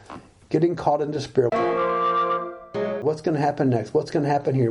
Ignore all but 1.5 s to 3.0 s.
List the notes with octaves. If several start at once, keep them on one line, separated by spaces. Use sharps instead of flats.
F3 A#3 C#4 E5 F5 C#6
C5 D6 F6
F#3 G#3 C#5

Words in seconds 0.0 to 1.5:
Getting caught in despair.